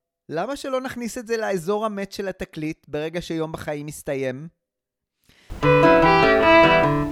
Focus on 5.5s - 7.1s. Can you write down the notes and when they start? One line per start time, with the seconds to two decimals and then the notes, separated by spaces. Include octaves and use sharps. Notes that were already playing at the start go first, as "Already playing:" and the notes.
5.62 D3 B4
5.83 F#3 C#4 E4
6.02 E3 G4
6.23 A3 C#4
6.42 A2 E4
6.63 E3 G3 B3
6.83 D3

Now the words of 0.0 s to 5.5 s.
למה שלא נכניס את זה לאזור המת של התקליט ברגע שיום בחיים מסתיים?